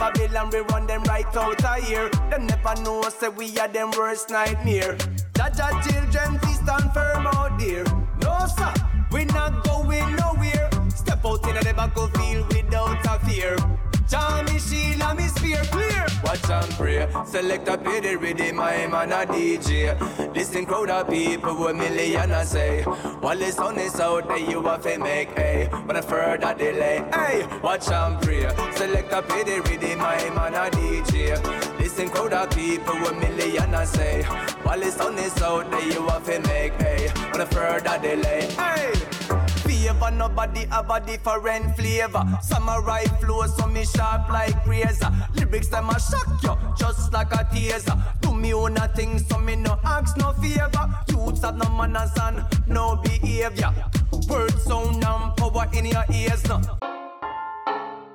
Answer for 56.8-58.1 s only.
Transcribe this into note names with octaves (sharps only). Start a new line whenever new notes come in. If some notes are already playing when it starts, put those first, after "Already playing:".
C#4 F4
G#4 A5 C6 F6
C#3 G#3 A4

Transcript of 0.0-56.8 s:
Babylon, we run them right out of here. Them never know, say we are them worst nightmare. Jaja children, please stand firm out there. No, sir, we not going nowhere. Step out in the battlefield without a fear. Jammy Sheila, me spear clear. Watch and pray. Select a pay the rhythm, I'm a DJ. Listen, crowd of people, what million I say. While the sun is out there, you have to make hay. But a further delay, hey, watch and pray. Select a pay the rhythm, I'm a DJ. Listen, crowd of people, what million I say. While the sun is out there, you have to make hay. But a further delay, hey. Favor nobody have a different flavor. Samurai flow, so me sharp like razor. Lyrics them a shock you, just like a taser. Do me own a thing, so me no ask no favor. Youths have no manners and no behavior. Words sound and power in your ears now.